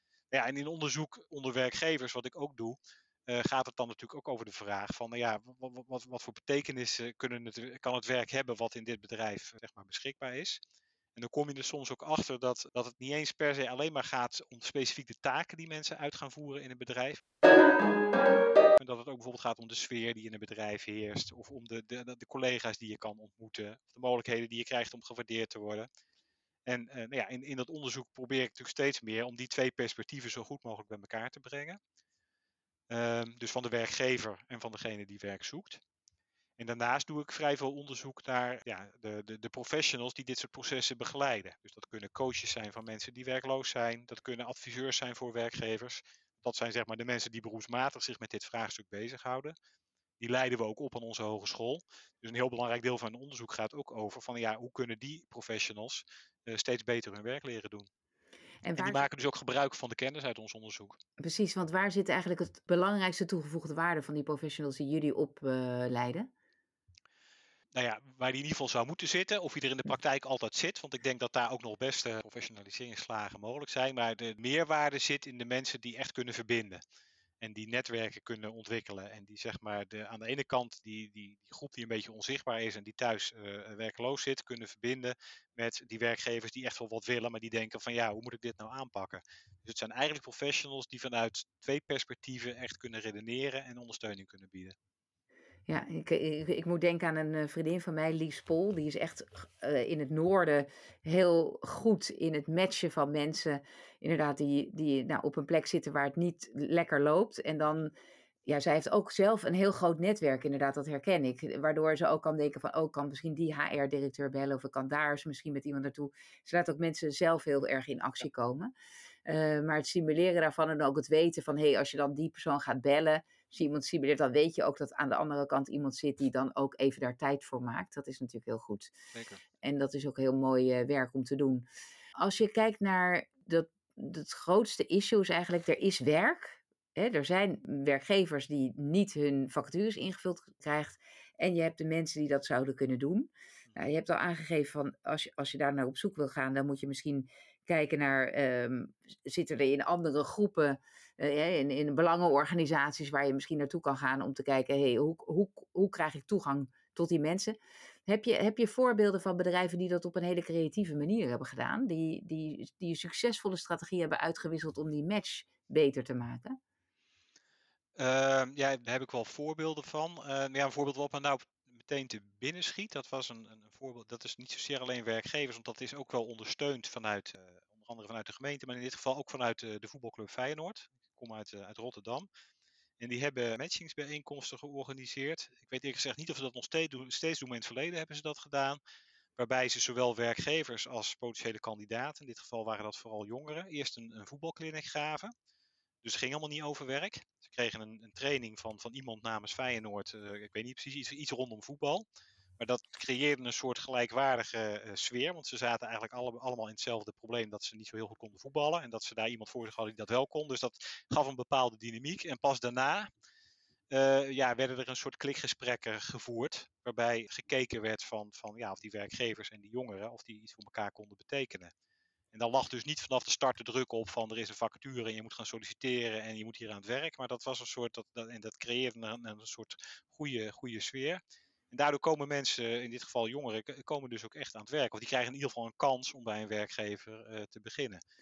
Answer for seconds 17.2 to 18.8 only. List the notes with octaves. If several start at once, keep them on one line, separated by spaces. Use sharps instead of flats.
D4 E4 F#4 C#5 D#5
D#4 B5
G#3 G#4
G3 A#3 C#4
A#4 C#5
G4 D#5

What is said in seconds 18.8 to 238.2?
Maar dat het ook bijvoorbeeld gaat om de sfeer die in een bedrijf heerst. Of om de, de, de collega's die je kan ontmoeten. Of de mogelijkheden die je krijgt om gewaardeerd te worden. En uh, nou ja, in, in dat onderzoek probeer ik natuurlijk steeds meer om die twee perspectieven zo goed mogelijk bij elkaar te brengen. Um, dus van de werkgever en van degene die werk zoekt. En daarnaast doe ik vrij veel onderzoek naar ja, de, de, de, professionals die dit soort processen begeleiden. Dus dat kunnen coaches zijn van mensen die werkloos zijn, dat kunnen adviseurs zijn voor werkgevers. Dat zijn zeg maar de mensen die beroepsmatig zich met dit vraagstuk bezighouden. Die leiden we ook op aan onze hogeschool. Dus een heel belangrijk deel van het onderzoek gaat ook over van ja, hoe kunnen die professionals uh, steeds beter hun werk leren doen. En, en die maken dus ook gebruik van de kennis uit ons onderzoek. Precies, want waar zit eigenlijk het belangrijkste toegevoegde waarde van die professionals die jullie opleiden? Nou ja, waar die in ieder geval zou moeten zitten. Of hij er in de praktijk altijd zit. Want ik denk dat daar ook nog best uh, professionaliseringsslagen mogelijk zijn. Maar de meerwaarde zit in de mensen die echt kunnen verbinden. En die netwerken kunnen ontwikkelen. En die zeg maar de, aan de ene kant die, die, die groep die een beetje onzichtbaar is en die thuis uh, werkloos zit, kunnen verbinden met die werkgevers die echt wel wat willen, maar die denken van ja, hoe moet ik dit nou aanpakken? Dus het zijn eigenlijk professionals die vanuit twee perspectieven echt kunnen redeneren en ondersteuning kunnen bieden. Ja, ik, ik, ik, moet denken aan een eh, vriendin van mij, Lies Pol. Die is echt uh, in het noorden heel goed in het matchen van mensen. Inderdaad, die, die nou, op een plek zitten waar het niet lekker loopt. En dan, ja, zij heeft ook zelf een heel groot netwerk, inderdaad, dat herken ik. Waardoor ze ook kan denken van, oh, ik kan misschien die HR-directeur bellen. Of ik kan daar eens misschien met iemand naartoe. Ze laat ook mensen zelf heel erg in actie komen. Uh, maar het simuleren daarvan en ook het weten van, hé, hey, als je dan die persoon gaat bellen als je iemand simuleert, dan weet je ook dat aan de andere kant iemand zit die dan ook even daar tijd voor maakt. Dat is natuurlijk heel goed. Zeker. En dat is ook heel mooi uh, werk om te doen. Als je kijkt naar dat, het grootste issue is eigenlijk, er is werk. Hè, er zijn werkgevers die niet hun vacatures ingevuld krijgen. En je hebt de mensen die dat zouden kunnen doen. Nou, je hebt al aangegeven van als je, als je daar naar op zoek wil gaan, dan moet je misschien kijken naar, um, zitten er in andere groepen, uh, in, in belangenorganisaties waar je misschien naartoe kan gaan om te kijken, hey, hoe, hoe, hoe krijg ik toegang tot die mensen? Heb je, heb je voorbeelden van bedrijven die dat op een hele creatieve manier hebben gedaan, die, die, die een succesvolle strategie hebben uitgewisseld om die match beter te maken? Uh, ja, daar heb ik wel voorbeelden van. Uh, ja, een voorbeeld wat me nou meteen te binnen schiet. Dat was een, een, voorbeeld. Dat is niet zozeer alleen werkgevers, want dat is ook wel ondersteund vanuit, uh, onder andere vanuit de gemeente, maar in dit geval ook vanuit uh, de voetbalclub Feyenoord. Ik kom uit, uh, uit Rotterdam. En die hebben matchingsbijeenkomsten georganiseerd. Ik weet eerlijk gezegd niet of ze dat nog steeds doen, steeds doen, in het verleden hebben ze dat gedaan. Waarbij ze zowel werkgevers als potentiële kandidaten, in dit geval waren dat vooral jongeren, eerst een, een voetbalkliniek gaven. Dus het ging allemaal niet over werk. Ze kregen een, een training van, van iemand namens Feyenoord. Uh, ik weet niet precies, iets, iets rondom voetbal. Maar dat creëerde een soort gelijkwaardige uh, sfeer. Want ze zaten eigenlijk alle, allemaal in hetzelfde probleem dat ze niet zo heel goed konden voetballen. En dat ze daar iemand voor zich hadden die dat wel kon. Dus dat gaf een bepaalde dynamiek. En pas daarna uh, ja, werden er een soort klikgesprekken gevoerd. Waarbij gekeken werd van, van ja, of die werkgevers en die jongeren, of die iets voor elkaar konden betekenen. En dan lag dus niet vanaf de start de druk op van er is een vacature en je moet gaan solliciteren en je moet hier aan het werk. Maar dat was een soort, dat, dat en dat creëerde een, een soort goede, goede sfeer. En daardoor komen mensen, in dit geval jongeren, komen dus ook echt aan het werk. Of die krijgen in ieder geval een kans om bij een werkgever uh, te beginnen.